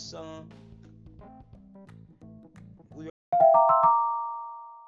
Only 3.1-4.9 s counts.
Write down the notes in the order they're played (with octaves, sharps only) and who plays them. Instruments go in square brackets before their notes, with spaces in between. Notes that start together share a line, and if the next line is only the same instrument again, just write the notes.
[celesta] F5
E5 G5
A#5 D6
C6 E6
A#5 D6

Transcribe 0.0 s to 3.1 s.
son, we